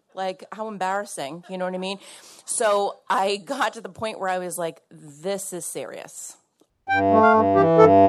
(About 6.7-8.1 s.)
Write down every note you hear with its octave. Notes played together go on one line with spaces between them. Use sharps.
G2 G5
A3
F5
G2
E3 G4
G2 A4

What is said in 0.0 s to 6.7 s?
Like, how embarrassing. You know what I mean? So I got to the point where I was like, This is serious